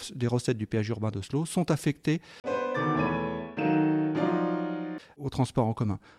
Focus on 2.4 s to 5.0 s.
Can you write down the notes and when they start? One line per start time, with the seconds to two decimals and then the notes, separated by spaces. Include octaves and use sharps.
2.44 B3 D4 B4 C5
2.74 B2 D3 D#3 D6 A6
2.95 E2 A3 C#5 B5 D#7
3.57 D#3 F#3 D#4 A4 F5 E7
4.15 F3 F#3 D#4 F4 D5